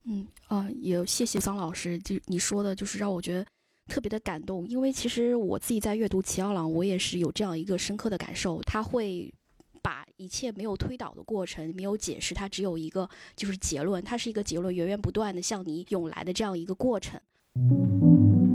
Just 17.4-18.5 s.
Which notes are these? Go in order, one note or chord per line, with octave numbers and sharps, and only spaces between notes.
B2
F#3 C#4
G#2
E3 B3 D4
G#2
F#3 B3